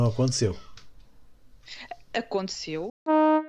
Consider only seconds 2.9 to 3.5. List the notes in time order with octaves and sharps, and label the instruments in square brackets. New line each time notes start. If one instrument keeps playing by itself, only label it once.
[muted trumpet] D#4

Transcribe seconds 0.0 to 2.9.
não aconteceu. Aconteceu.